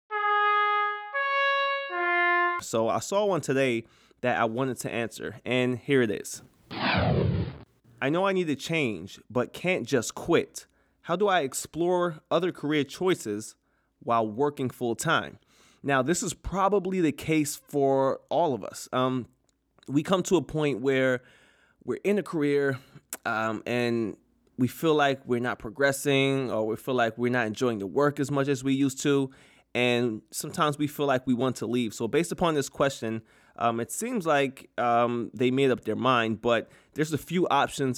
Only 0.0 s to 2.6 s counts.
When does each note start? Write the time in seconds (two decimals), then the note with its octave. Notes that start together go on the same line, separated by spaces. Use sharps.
0.13 G#4
1.15 C#5
1.92 F4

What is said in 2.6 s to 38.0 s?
So I saw one today that I wanted to answer, and here it is. I know I need to change, but can't just quit. How do I explore other career choices while working full time? Now, this is probably the case for all of us. Um, we come to a point where we're in a career um, and we feel like we're not progressing or we feel like we're not enjoying the work as much as we used to and sometimes we feel like we want to leave. So, based upon this question, um, it seems like um, they made up their mind, but there's a few options